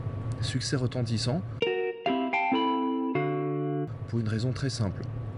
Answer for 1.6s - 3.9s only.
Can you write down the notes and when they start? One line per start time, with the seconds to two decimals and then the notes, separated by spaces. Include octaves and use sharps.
1.62 F#4 A#4
2.06 C4 E4 G4 F5
2.33 F5 G5 A5
2.52 C4 E4 A4 A#5 B5
3.15 D3 F#4 F5